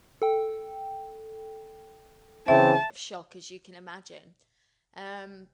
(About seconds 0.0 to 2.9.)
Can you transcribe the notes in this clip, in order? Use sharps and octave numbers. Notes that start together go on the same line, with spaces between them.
A4 G5
C#3 E3 C4 E5 A5